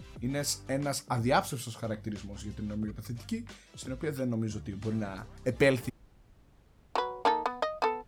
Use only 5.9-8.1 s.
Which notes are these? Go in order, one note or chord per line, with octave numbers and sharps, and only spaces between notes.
F#3 B4
A#3 D#4 A4
B3
D#5
B3 A4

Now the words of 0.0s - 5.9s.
είναι ένας αδιάψευστος χαρακτηρισμός για την ομοιοπαθητική, στην οποία δεν νομίζω ότι μπορεί να επέλθει